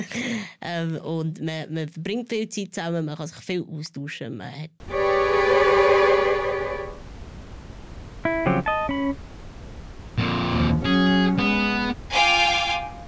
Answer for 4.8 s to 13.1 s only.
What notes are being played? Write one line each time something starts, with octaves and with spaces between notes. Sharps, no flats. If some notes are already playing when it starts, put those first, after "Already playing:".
G4 G#4 B4 C#5 D5
E4
C#3 F3 F#3 C4 G4
D#5 A5
C#4 B5
F2 A#2
D#2 F3
F#3 C#4 G#4
G#3 B3
F4 F5 G5 G#5 D6